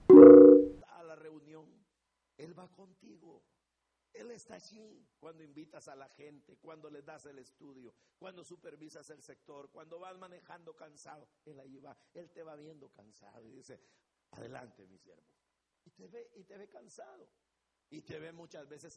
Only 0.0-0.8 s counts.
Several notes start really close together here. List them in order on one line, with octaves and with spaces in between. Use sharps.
F#4 D4 A#4 B4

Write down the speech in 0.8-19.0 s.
a la reunión, Él va contigo. Él está allí cuando invitas a la gente, cuando le das el estudio, cuando supervisas el sector, cuando vas manejando cansado. Él ahí va, Él te va viendo cansado y dice, adelante mi siervo. Y te ve, y te ve cansado. Y te ve muchas veces